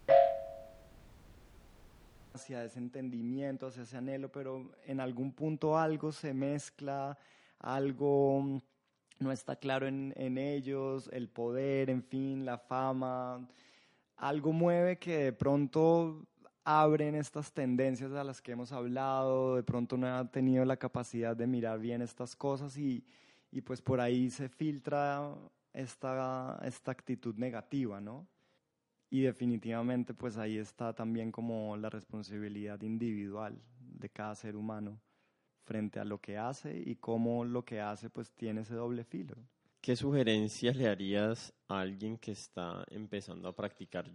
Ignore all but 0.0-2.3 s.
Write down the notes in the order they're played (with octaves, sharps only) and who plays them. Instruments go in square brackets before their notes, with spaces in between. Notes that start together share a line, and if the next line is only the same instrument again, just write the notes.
[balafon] C#5 E5 F5